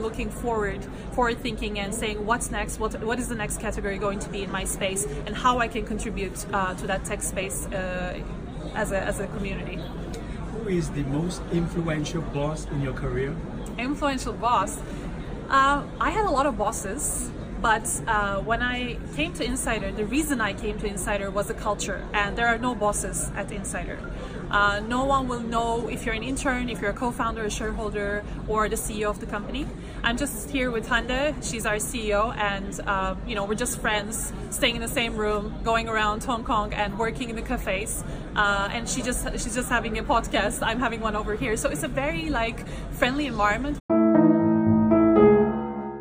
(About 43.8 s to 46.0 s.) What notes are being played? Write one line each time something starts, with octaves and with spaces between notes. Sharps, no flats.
A3 E4
E3 D#4
A2
A1
A3 E4
C#2 G#4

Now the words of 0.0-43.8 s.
looking forward, forward thinking, and saying what's next, what what is the next category going to be in my space, and how I can contribute uh, to that tech space uh, as a as a community. Who is the most influential boss in your career? Influential boss. Uh, I had a lot of bosses. But uh, when I came to Insider, the reason I came to Insider was the culture, and there are no bosses at Insider. Uh, no one will know if you're an intern, if you're a co-founder, a shareholder, or the CEO of the company. I'm just here with Hande. She's our CEO, and uh, you know we're just friends, staying in the same room, going around Hong Kong and working in the cafes. Uh, and she just she's just having a podcast. I'm having one over here, so it's a very like friendly environment